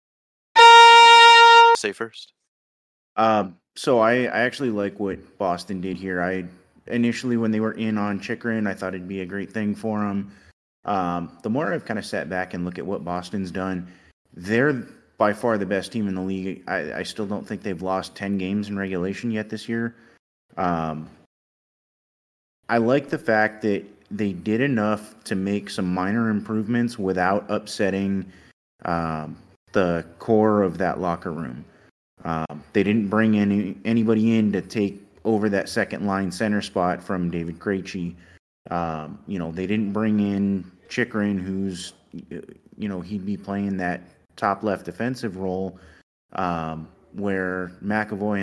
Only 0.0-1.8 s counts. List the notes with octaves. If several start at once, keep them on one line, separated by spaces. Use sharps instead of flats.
A#4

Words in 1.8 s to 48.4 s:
say first? Um, so I, I actually like what Boston did here. I initially when they were in on Chychrun, I thought it'd be a great thing for them. Um, the more I've kind of sat back and look at what Boston's done, they're by far the best team in the league. I, I still don't think they've lost ten games in regulation yet this year. Um, I like the fact that they did enough to make some minor improvements without upsetting um, the core of that locker room. Um, they didn't bring any anybody in to take over that second line center spot from David Krejci. Um, you know, they didn't bring in Chychrun, who's you know he'd be playing that top left defensive role, um, where McAvoy